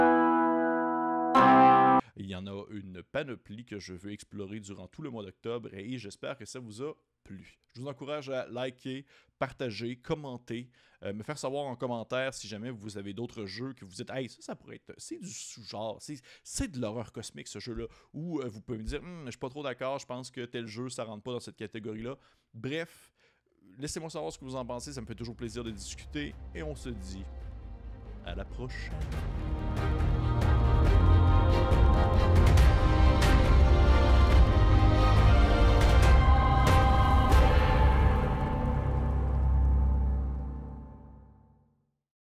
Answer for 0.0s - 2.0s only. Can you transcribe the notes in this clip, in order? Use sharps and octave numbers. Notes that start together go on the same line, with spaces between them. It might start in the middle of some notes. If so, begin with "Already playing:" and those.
Already playing: E3 B3 E4 B4
C3 G3 C4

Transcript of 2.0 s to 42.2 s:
Il y en a une panoplie que je veux explorer durant tout le mois d'octobre, et j'espère que ça vous a Je vous encourage à liker, partager, commenter, euh, me faire savoir en commentaire si jamais vous avez d'autres jeux que vous dites Hey, ça, pourrait être. C'est du sous-genre, c'est de l'horreur cosmique ce jeu-là. Ou euh, vous pouvez me dire hum, Je suis pas trop d'accord, je pense que tel jeu, ça rentre pas dans cette catégorie-là. Bref, laissez-moi savoir ce que vous en pensez, ça me fait toujours plaisir de discuter. Et on se dit à la prochaine.